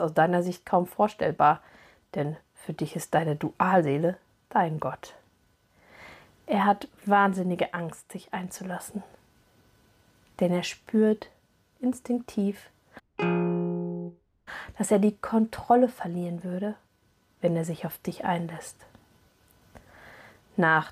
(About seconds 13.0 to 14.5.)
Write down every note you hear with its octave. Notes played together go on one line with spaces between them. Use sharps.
F3 G#4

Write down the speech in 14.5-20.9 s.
dass er die Kontrolle verlieren würde, wenn er sich auf dich einlässt. Nach